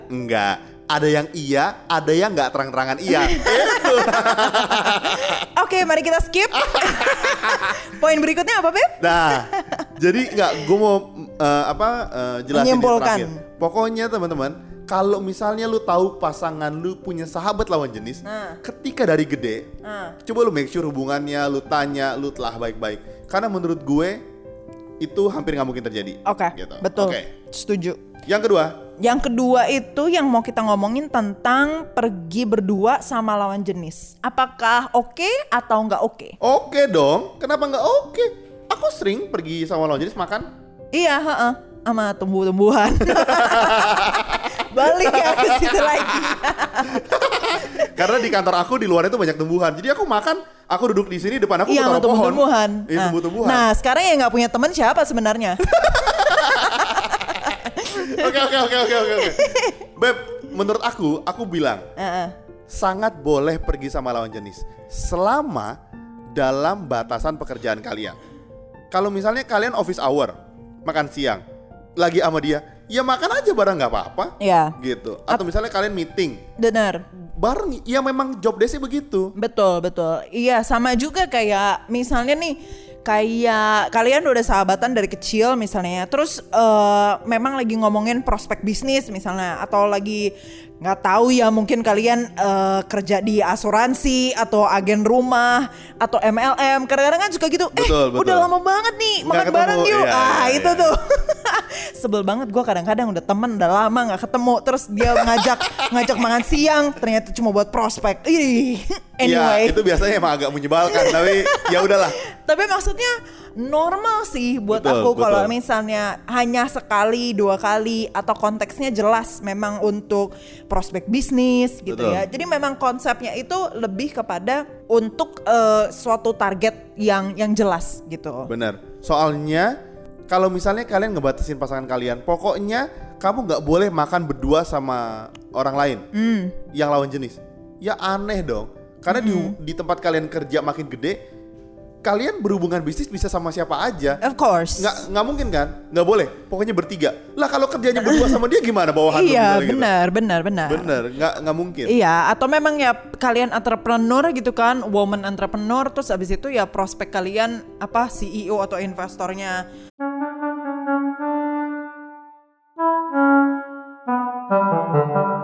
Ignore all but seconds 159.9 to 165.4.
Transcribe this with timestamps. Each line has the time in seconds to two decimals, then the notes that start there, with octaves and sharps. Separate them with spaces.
160.00 C#4
160.21 D4
160.42 D4
160.64 C#4
160.86 C#4
161.18 D4
162.79 E4
163.11 C#4
164.08 B3
164.51 G3
164.71 E3
164.93 D3
165.15 G3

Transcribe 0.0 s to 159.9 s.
Enggak. Ada yang iya, ada yang nggak terang-terangan iya. Itu. Oke, mari kita skip. Poin berikutnya apa, Beb? Nah, jadi nggak, gue mau eh, apa eh, jelasin terakhir. Pokoknya teman-teman, kalau misalnya lu tahu pasangan lu punya sahabat lawan jenis, Nah. ketika dari gede, Nah. coba lu make sure hubungannya, lu tanya, lu telah baik-baik. Karena menurut gue itu hampir nggak mungkin terjadi. Oke, Gitu. betul. Oke. Setuju. Yang kedua, Yang kedua itu yang mau kita ngomongin tentang pergi berdua sama lawan jenis. Apakah oke atau nggak oke? oke dong. Kenapa nggak oke? Aku sering pergi sama lawan jenis makan. Iya, heeh. Sama tumbuh-tumbuhan. Balik ya ke situ lagi. Karena di kantor aku di luar itu banyak tumbuhan. Jadi aku makan, aku duduk di sini depan aku Iya, taruh sama pohon. tumbuh-tumbuhan. Iya, Nah, tumbuh-tumbuhan. Nah, sekarang yang nggak punya teman siapa sebenarnya? Oke oke oke oke oke. Beb, menurut aku, aku bilang Heeh. sangat boleh pergi sama lawan jenis selama dalam batasan pekerjaan kalian. Kalau misalnya kalian office hour, makan siang, lagi sama dia, ya makan aja bareng nggak apa-apa. Iya. Gitu. Atau misalnya kalian meeting Benar. bareng, ya memang job desknya begitu. Betul, betul. Iya, sama juga kayak misalnya nih kayak kalian udah sahabatan dari kecil misalnya. Terus eh, memang lagi ngomongin prospek bisnis misalnya atau lagi nggak tahu ya mungkin kalian eh, kerja di asuransi atau agen rumah atau MLM. Kadang-kadang kan suka gitu. eh, Betul, betul. udah lama banget nih Nggak makan ketemu, bareng yuk. iya, ah, iya, itu iya. tuh. Sebel banget gue kadang-kadang udah temen udah lama nggak ketemu terus dia ngajak ngajak makan siang ternyata cuma buat prospek. Ih, anyway. Ya, itu biasanya emang agak menyebalkan, tapi ya udahlah. Tapi maksudnya normal sih buat Betul, aku kalau misalnya hanya sekali dua kali atau konteksnya jelas memang untuk prospek bisnis gitu Betul. ya. Jadi memang konsepnya itu lebih kepada untuk eh, suatu target yang yang jelas gitu. Bener. Soalnya kalau misalnya kalian ngebatasin pasangan kalian, pokoknya kamu nggak boleh makan berdua sama orang lain Hmm. yang lawan jenis. Ya aneh dong. Karena di, di tempat kalian kerja makin gede, kalian berhubungan bisnis bisa sama siapa aja. Of course. Nggak nggak mungkin kan? Nggak boleh. Pokoknya bertiga. Lah kalau kerjanya berdua sama dia gimana bawahan iya gitu? benar benar benar. Bener. Nggak nggak mungkin. Iya, atau memang ya kalian entrepreneur gitu kan, woman entrepreneur, terus abis itu ya prospek kalian apa CEO atau investornya